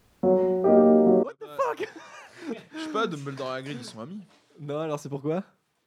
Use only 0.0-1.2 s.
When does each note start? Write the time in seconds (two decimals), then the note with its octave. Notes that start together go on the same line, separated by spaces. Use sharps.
0.23 F#3
0.64 A#3 D#4 G4
1.06 F#3